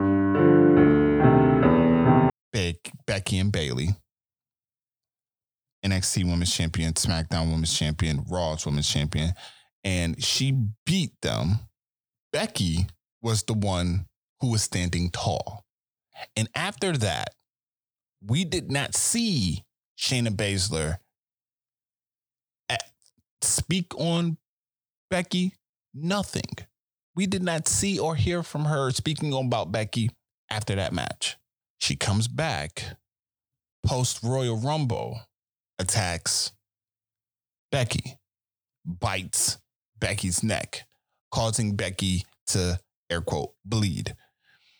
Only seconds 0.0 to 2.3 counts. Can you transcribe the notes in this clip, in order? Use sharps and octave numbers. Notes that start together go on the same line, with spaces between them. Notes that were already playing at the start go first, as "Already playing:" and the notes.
Already playing: G2
D3 F3
D2
C3 D#3
E2
C3 D#3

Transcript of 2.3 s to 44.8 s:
Be- Becky, and Bayley, NXT Women's Champion, SmackDown Women's Champion, Raw's Women's Champion, and she beat them. Becky was the one who was standing tall. And after that, we did not see Shayna Baszler at, speak on Becky. Nothing. We did not see or hear from her speaking about Becky after that match. She comes back post Royal Rumble, attacks Becky, bites Becky's neck, causing Becky to air quote bleed.